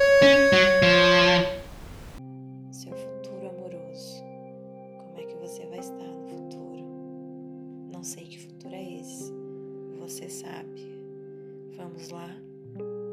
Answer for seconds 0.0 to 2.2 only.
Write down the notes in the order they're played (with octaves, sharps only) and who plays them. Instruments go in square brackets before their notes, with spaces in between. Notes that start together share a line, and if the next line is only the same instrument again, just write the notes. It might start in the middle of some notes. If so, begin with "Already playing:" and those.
Already playing: [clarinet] C#5
[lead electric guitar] C#4
F#3
F3